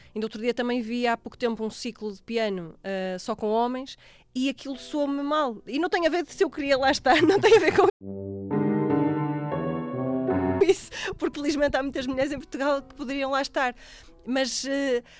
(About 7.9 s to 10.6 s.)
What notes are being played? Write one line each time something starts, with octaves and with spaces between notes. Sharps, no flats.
G2
D3 D#3 G#3 G4
D3
E2 C#5
C3
F#2 F#4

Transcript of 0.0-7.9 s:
No outro dia também vi há pouco tempo um ciclo de piano uh, só com homens e aquilo soou-me mal. E não tem a ver se eu queria lá estar, não tem a ver com